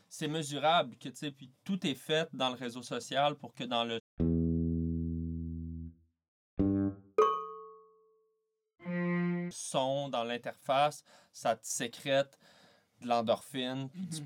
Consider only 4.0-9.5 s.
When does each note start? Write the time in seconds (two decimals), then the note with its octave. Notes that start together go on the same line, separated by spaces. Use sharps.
4.20 E2
6.59 G2
7.18 A4 C#6
8.84 F3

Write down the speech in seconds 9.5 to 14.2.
son dans l'interface ça te sécrète de l'endorphine puis du Mhm.